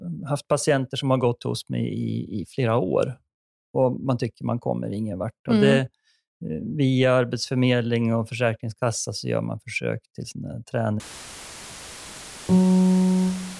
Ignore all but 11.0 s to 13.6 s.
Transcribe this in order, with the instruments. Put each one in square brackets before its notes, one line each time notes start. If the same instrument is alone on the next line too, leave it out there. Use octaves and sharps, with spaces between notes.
[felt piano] F#3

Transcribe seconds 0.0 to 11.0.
haft patienter som har gått hos mig i, i flera år och man tycker man kommer ingen vart. Och Mm. det, eh, via Arbetsförmedling och Försäkringskassa så gör man försök till såna här